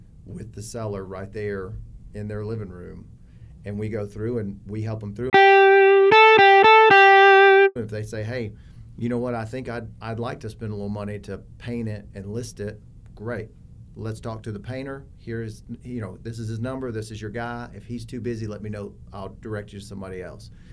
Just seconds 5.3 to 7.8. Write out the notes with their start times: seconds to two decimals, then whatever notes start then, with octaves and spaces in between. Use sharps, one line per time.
5.34 G4
6.12 A4
6.39 G4
6.64 A4
6.91 G4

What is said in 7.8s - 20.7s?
And if they say hey you know what i think i'd, I'd like to spend a little money to paint it and list it great let's talk to the painter here's you know this is his number this is your guy if he's too busy let me know i'll direct you to somebody else